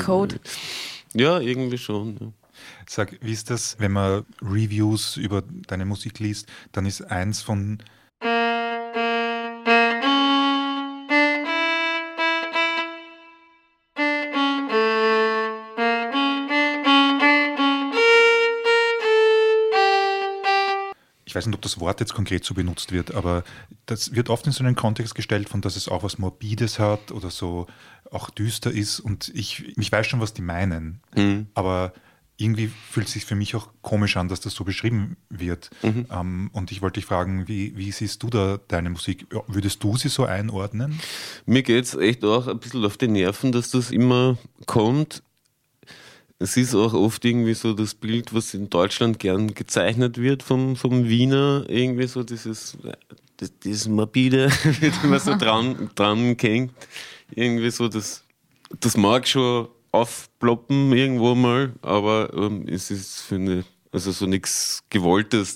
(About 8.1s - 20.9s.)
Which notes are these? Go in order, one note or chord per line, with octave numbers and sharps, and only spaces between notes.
A#3
A#3
A#3
C#4
D4
E4
E4
E4
D4
C#4
A3
A#3
C#4
D4
C#4
D4
C#4
A#4
A#4
A4
G4
G4